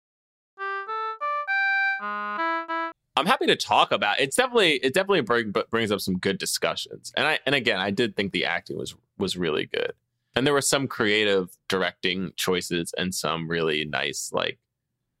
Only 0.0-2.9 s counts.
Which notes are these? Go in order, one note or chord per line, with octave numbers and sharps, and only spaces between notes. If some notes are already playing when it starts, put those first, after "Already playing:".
G4
A4
D5
G5
G#3
E4
E4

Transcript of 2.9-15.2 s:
I'm happy to talk about. It's definitely it definitely bring, brings up some good discussions. And I and again, I did think the acting was was really good, and there were some creative directing choices and some really nice like